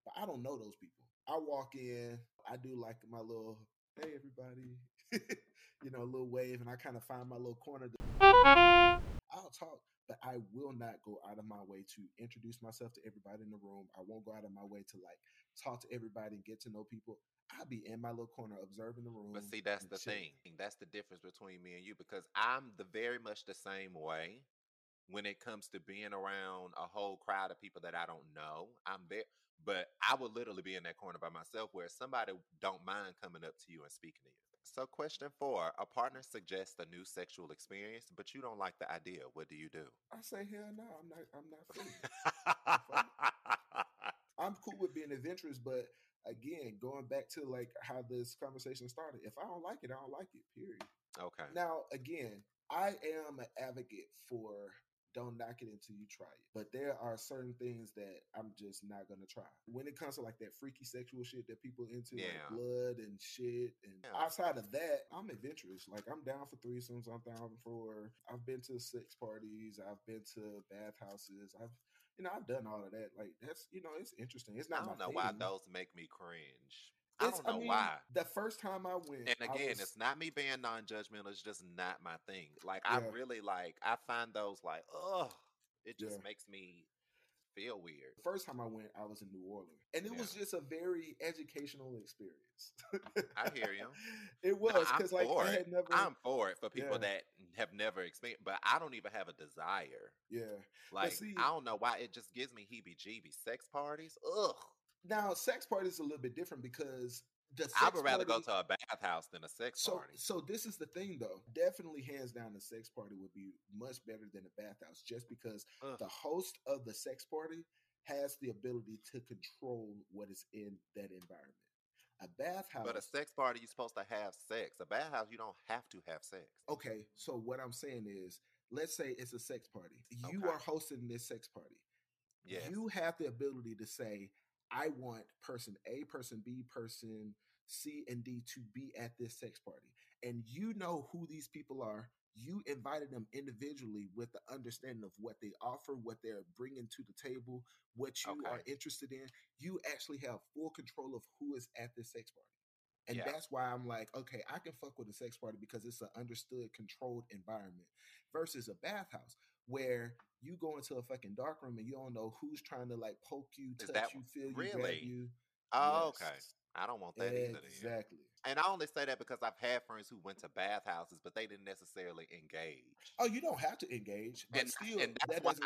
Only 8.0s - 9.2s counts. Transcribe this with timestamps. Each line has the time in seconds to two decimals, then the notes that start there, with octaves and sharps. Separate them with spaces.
8.21 G4
8.33 B4
8.44 C#4
8.56 F4